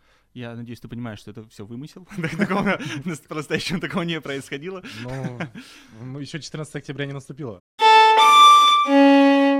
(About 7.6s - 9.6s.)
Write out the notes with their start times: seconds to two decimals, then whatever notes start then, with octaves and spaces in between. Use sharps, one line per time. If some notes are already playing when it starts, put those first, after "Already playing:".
7.80 A4
8.19 D6
8.86 C#4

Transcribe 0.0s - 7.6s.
Я надеюсь, ты понимаешь, что это все вымысел. Такого по-настоящему такого не происходило. Но еще 14 октября не наступило.